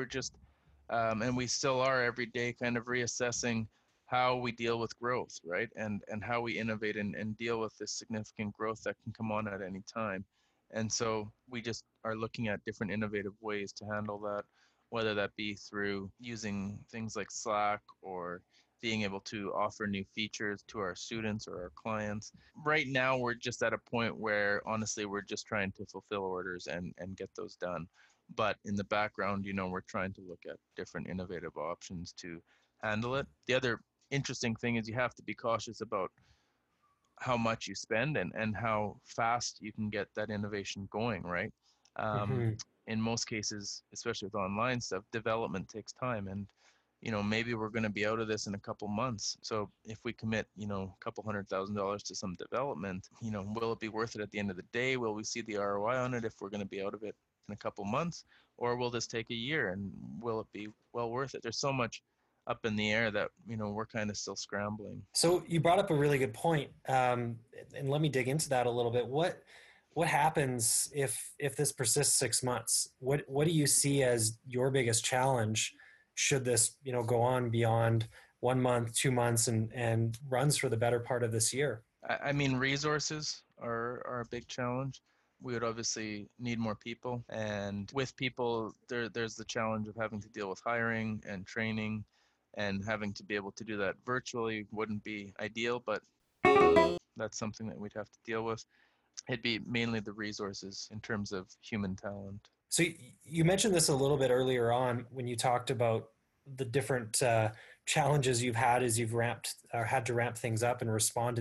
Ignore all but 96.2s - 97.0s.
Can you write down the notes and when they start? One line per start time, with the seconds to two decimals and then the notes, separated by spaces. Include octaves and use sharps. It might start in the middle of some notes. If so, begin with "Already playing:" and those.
96.45 C#3 F#4
96.56 G4
96.61 E2 F#4
96.76 F3 E4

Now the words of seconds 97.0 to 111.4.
that's something that we'd have to deal with. It'd be mainly the resources in terms of human talent. So you mentioned this a little bit earlier on when you talked about the different uh, challenges you've had as you've ramped or had to ramp things up and respond to